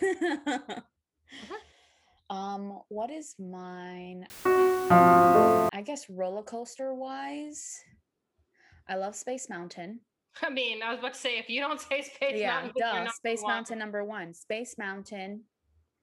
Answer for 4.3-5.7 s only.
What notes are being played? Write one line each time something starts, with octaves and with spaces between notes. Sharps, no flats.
F#4
F3
A3